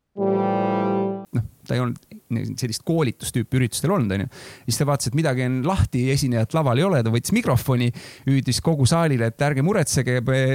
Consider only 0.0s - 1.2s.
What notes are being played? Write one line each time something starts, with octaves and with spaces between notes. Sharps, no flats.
A2 E3 F3 G3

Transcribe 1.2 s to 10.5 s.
noh, ta ei olnud sellist koolitustüüpi üritustel olnud, onju. siis ta vaatas, et midagi on lahti, esinejat laval ei ole, ta võttis mikrofoni, hüüdis kogu saalile, et ärge muretsege,